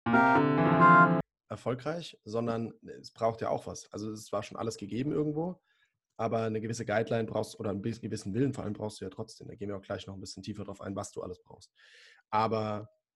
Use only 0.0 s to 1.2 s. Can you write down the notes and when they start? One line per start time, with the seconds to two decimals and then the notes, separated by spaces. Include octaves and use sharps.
0.06 A#2
0.13 C3 G4 A#4 F5
0.35 D3
0.58 E3
0.65 F3
0.72 E3
0.80 F3 F4 C5 F5